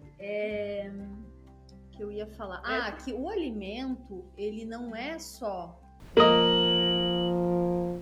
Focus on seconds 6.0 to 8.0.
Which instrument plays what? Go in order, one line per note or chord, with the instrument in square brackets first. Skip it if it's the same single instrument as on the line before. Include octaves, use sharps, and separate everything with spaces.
[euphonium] F3 [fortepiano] A#3 D#5 [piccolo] F#7